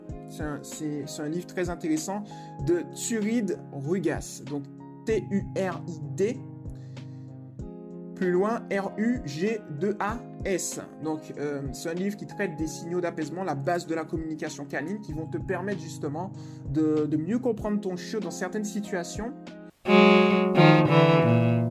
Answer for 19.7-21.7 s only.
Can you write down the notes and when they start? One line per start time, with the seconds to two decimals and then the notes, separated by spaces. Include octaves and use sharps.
19.87 F#3 G#3
20.56 D#3 F3
20.89 D3 E3
21.23 A#2